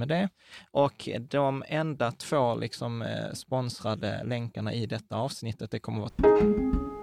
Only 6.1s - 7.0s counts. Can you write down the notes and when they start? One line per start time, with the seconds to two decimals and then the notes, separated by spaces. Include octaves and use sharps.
6.19 C#4
6.23 D#4 G#4
6.40 G#3
6.57 C4
6.73 C#4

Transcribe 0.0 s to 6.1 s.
med det. Och de enda två liksom, eh, sponsrade länkarna i detta avsnittet, det kommer att vara